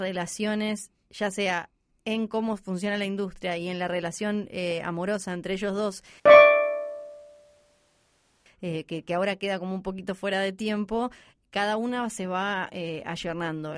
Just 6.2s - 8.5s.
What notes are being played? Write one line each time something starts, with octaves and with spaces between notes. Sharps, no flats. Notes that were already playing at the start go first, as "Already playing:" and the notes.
D5 E5 C#6